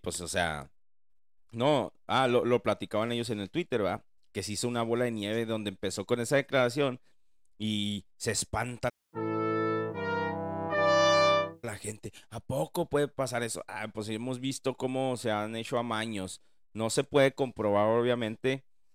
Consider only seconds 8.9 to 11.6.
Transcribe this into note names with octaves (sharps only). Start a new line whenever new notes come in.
A2 E3 A4
G2 E3 A#4
G2 E3 D5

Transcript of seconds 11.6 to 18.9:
la gente. ¿A poco puede pasar eso? Ah, pues hemos visto cómo se han hecho amaños. No se puede comprobar, obviamente,